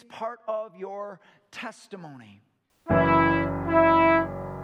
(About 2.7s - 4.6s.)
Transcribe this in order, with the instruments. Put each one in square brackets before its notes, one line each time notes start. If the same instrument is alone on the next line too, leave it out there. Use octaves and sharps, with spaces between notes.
[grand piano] F#1 F#2 E3 [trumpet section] E4
[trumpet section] E4